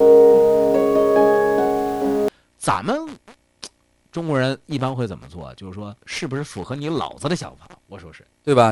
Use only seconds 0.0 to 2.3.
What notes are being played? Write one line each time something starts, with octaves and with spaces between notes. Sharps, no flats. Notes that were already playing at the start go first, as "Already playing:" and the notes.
Already playing: C#3 G#3 F#4 A#4
C#3 G#3
C#5
D#5
C#3 G#3 G#5
F#5
C#3 G#3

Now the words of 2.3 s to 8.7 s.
咱们中国人一般会怎么做？就是说，是不是符合你老子的想法？我说是，对吧？